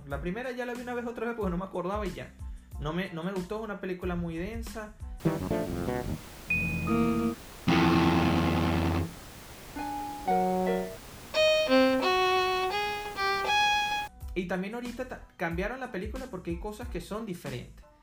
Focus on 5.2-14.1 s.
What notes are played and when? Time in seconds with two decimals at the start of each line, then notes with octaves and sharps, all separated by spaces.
5.25 D#3 E3 G3
5.36 G1 F#2
5.51 A1 F3 A3 D4
5.66 D1 C2 F2
5.86 C#2 B2
6.04 G1 D#2
6.50 F1 E3 D#7
6.87 A3 A#3 E4 D#6
7.68 F2 E3
9.76 D4 G#5
10.27 F#3 A#4 F#5
10.66 A#4 D5 E5
11.33 D#5
11.69 C4
12.02 F#4
12.72 G#4
13.16 G4
13.46 G#5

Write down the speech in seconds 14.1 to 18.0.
Y también ahorita ta- cambiaron la película porque hay cosas que son diferentes.